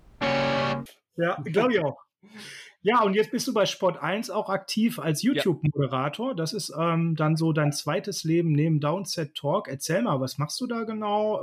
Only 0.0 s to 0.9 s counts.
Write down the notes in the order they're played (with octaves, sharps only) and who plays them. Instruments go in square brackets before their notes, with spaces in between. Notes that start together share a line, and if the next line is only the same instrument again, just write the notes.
[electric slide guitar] C#3 A#3 [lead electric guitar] G3 C#5 [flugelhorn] C#4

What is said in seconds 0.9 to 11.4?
Ja, glaube ich auch. Ja, und jetzt bist du bei Sport 1 auch aktiv als YouTube-Moderator. Das ist ähm, dann so dein zweites Leben neben Downset Talk. Erzähl mal, was machst du da genau?